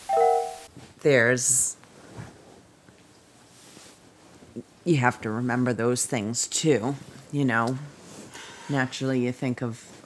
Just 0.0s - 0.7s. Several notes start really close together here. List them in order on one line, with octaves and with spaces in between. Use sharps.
G5 E5 A#4 F#5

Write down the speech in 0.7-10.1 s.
there's you have to remember those things too, you know. Naturally you think of